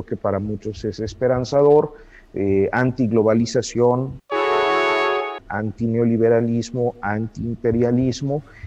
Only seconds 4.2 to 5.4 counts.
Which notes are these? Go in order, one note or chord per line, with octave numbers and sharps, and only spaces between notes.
E4 F#4 G#4 A4 C#5